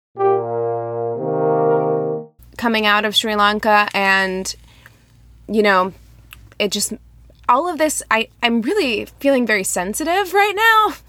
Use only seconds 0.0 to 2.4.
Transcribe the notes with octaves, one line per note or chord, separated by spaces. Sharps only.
A#2 A#3 G4
C3 D#3 A#3
A#4